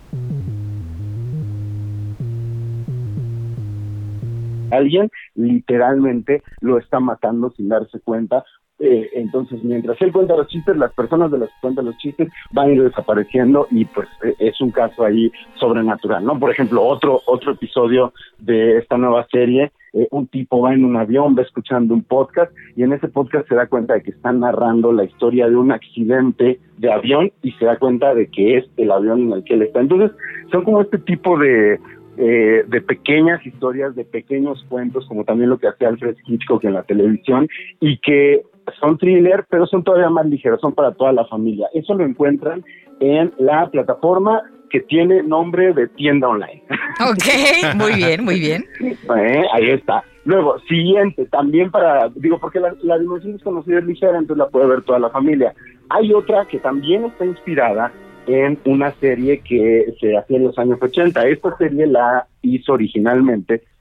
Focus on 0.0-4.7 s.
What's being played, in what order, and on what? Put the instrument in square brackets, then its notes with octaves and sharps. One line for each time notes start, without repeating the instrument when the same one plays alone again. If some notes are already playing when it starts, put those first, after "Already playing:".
[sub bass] B2
C#3
F#2
G#2
E2
G#2
A#2
B2
D#3
G#2
A#2
B2
G#2
B2
A#2
G#2
G#2
A#2